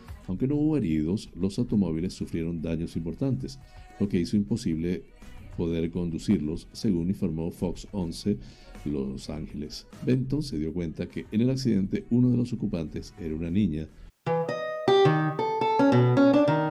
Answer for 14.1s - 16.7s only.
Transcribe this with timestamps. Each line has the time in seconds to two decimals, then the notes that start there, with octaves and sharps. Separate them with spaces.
14.26 E3
14.49 D#5
14.88 G4
15.05 D#3
15.39 A4
15.61 A4
15.79 C#4
15.92 B2
16.17 C#4
16.33 D4
16.48 D#3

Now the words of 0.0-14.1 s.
Aunque no hubo heridos, los automóviles sufrieron daños importantes, lo que hizo imposible poder conducirlos, según informó Fox 11 Los Ángeles. Benton se dio cuenta que en el accidente uno de los ocupantes era una niña,